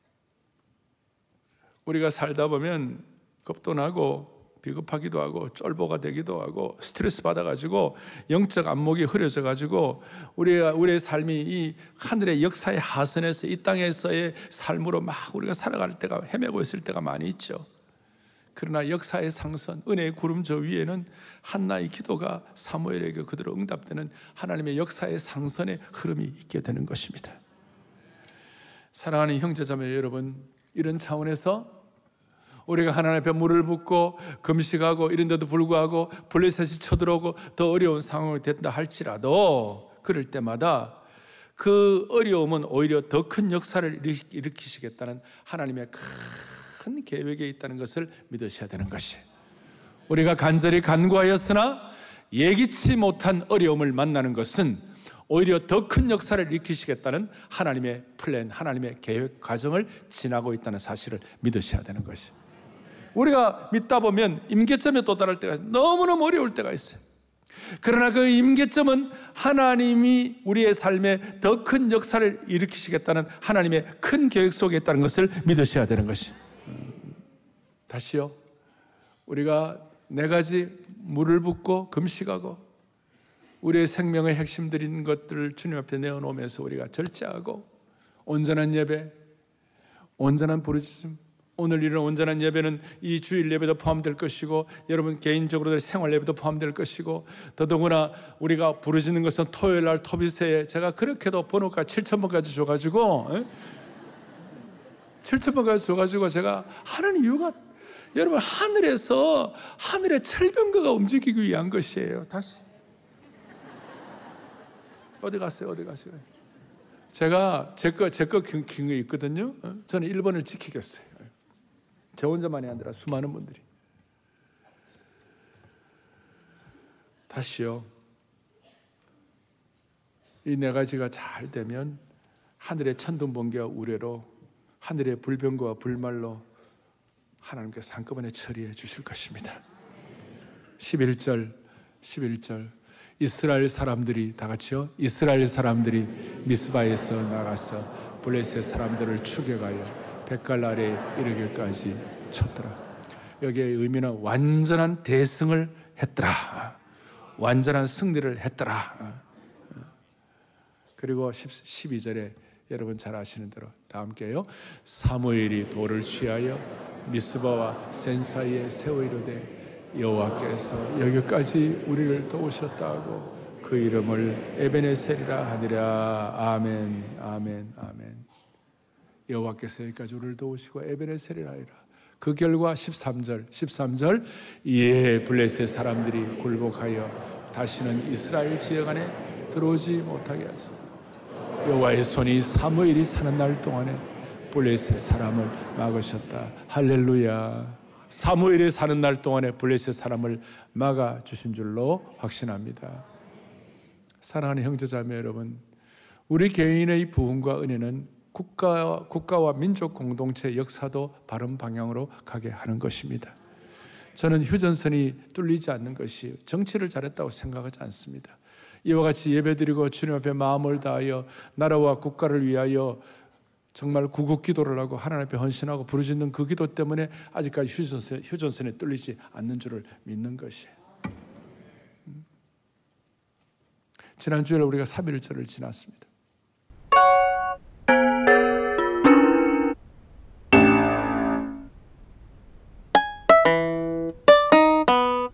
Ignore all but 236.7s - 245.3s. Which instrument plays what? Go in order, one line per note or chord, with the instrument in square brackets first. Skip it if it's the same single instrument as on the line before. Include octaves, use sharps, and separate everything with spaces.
[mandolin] C#5 F#5
[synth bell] B3 C5 G#5 G#6 D7
G#4 A#4 C#5 F#5 A6
F4
C#4 D4 E4 A#4 B4 C#7
[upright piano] A1 D4 G4 C#7 E7
[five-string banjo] G#5
E5
E3
D5
D#4
B3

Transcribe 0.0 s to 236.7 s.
우리가 살다 보면 겁도 나고 비겁하기도 하고 쫄보가 되기도 하고 스트레스 받아가지고 영적 안목이 흐려져가지고 우리가 우리의 삶이 이 하늘의 역사의 하선에서 이 땅에서의 삶으로 막 우리가 살아갈 때가 헤매고 있을 때가 많이 있죠. 그러나 역사의 상선, 은혜의 구름 저 위에는 한나의 기도가 사무엘에게 그대로 응답되는 하나님의 역사의 상선의 흐름이 있게 되는 것입니다. 사랑하는 형제자매 여러분, 이런 차원에서 우리가 하나님 앞에 물을 붓고 금식하고 이런데도 불구하고 블레셋이 쳐들어오고 더 어려운 상황이 됐다 할지라도 그럴 때마다 그 어려움은 오히려 더 큰 역사를 일으키시겠다는 하나님의 큰 계획에 있다는 것을 믿으셔야 되는 것이. 우리가 간절히 간구하였으나 예기치 못한 어려움을 만나는 것은 오히려 더 큰 역사를 일으키시겠다는 하나님의 플랜, 하나님의 계획 과정을 지나고 있다는 사실을 믿으셔야 되는 것이 우리가 믿다 보면 임계점에 도달할 때가 있어요. 너무너무 어려울 때가 있어요. 그러나 그 임계점은 하나님이 우리의 삶에 더 큰 역사를 일으키시겠다는 하나님의 큰 계획 속에 있다는 것을 믿으셔야 되는 것이. 음, 다시요. 우리가 네 가지 물을 붓고 금식하고 우리의 생명의 핵심들인 것들을 주님 앞에 내어놓으면서 우리가 절제하고 온전한 예배, 온전한 부르짖음, 오늘 이런 온전한 예배는 이 주일 예배도 포함될 것이고 여러분 개인적으로 생활 예배도 포함될 것이고 더더구나 우리가 부르짖는 것은 토요일 날 토비세에 제가 그렇게도 번호가 7천번까지 줘가지고 7천번까지 줘가지고 제가 하는 이유가 여러분 하늘에서 하늘의 철병거가 움직이기 위한 것이에요. 다시 어디 갔어요? 어디 갔어요? 제가 제거 제거 긴거 있거든요. 저는 1번을 지키겠어요. 저 혼자만이 아니라 수많은 분들이. 다시요. 이 네 가지가 잘 되면 하늘의 천둥번개와 우레로 하늘의 불병과 불말로 하나님께서 한꺼번에 처리해 주실 것입니다. 11절, 11절. 이스라엘 사람들이 다 같이요. 이스라엘 사람들이 미스바에서 나가서 블레셋 사람들을 추격하여 백갈 아래 이르기까지 쳤더라. 여기의 의미는 완전한 대승을 했더라. 완전한 승리를 했더라. 그리고 12절에 여러분 잘 아시는 대로 다 함께요. 사무엘이 돌을 취하여 미스바와 센 사이에 세워 이르되 여호와께서 여기까지 우리를 도우셨다고 그 이름을 에베네셀이라 하니라. 아멘, 아멘, 아멘. 여호와께서 여기까지 우리를 도우시고 에베레셀이라 하리라. 그 결과 13절, 13절 예 블레셋 사람들이 굴복하여 다시는 이스라엘 지역 안에 들어오지 못하게 하소서. 여호와의 손이 사무엘이 사는 날 동안에 블레셋 사람을 막으셨다. 할렐루야. 사무엘이 사는 날 동안에 블레셋 사람을 막아 주신 줄로 확신합니다. 사랑하는 형제자매 여러분, 우리 개인의 부흥과 은혜는 국가, 국가와 민족 공동체 역사도 바른 방향으로 가게 하는 것입니다. 저는 휴전선이 뚫리지 않는 것이 정치를 잘했다고 생각하지 않습니다. 이와 같이 예배드리고 주님 앞에 마음을 다하여 나라와 국가를 위하여 정말 구국 기도를 하고 하나님 앞에 헌신하고 부르짖는 그 기도 때문에 아직까지 휴전선, 휴전선에 뚫리지 않는 줄을 믿는 것이에요. 음. 지난주에 우리가 3일절을 지났습니다.